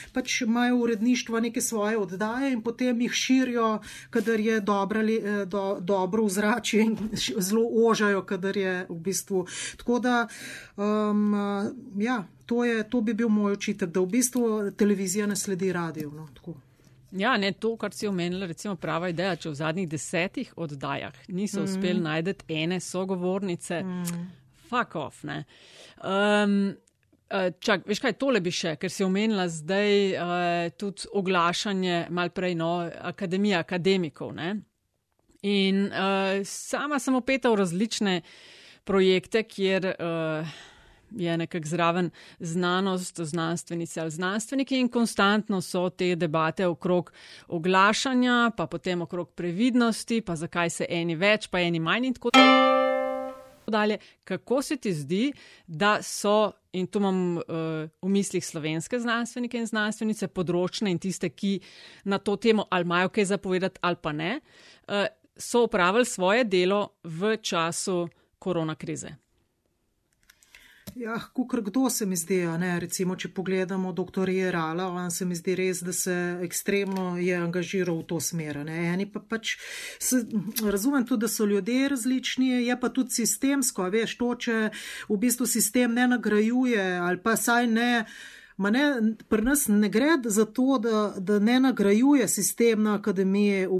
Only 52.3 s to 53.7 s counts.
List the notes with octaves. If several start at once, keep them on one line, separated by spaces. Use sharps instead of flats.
C4 D5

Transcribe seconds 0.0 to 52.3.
pač imajo uredništva neke svoje oddaje in potem jih širijo, kadar je dobro, eh, do, dobro vzračje in zelo ožajo, kadar je v bistvu. Tako da, um, ja, to, je, to bi bil moj očitek, da v bistvu televizija ne sledi radio. No, Ja, ne to, kar si omenila, recimo prava ideja, če v zadnjih desetih oddajah niso mm. uspeli najti ene sogovornice, mm. fuck off. Um, čak, veš kaj, tole bi še, ker si omenila zdaj uh, tudi oglašanje, mal prej, no, akademija akademikov. Ne? In uh, sama sem opeta v različne projekte, kjer. Uh, je nekako zraven znanost, znanstvenice ali znanstveniki in konstantno so te debate okrog oglašanja, pa potem okrog previdnosti, pa zakaj se eni več, pa eni manj in tako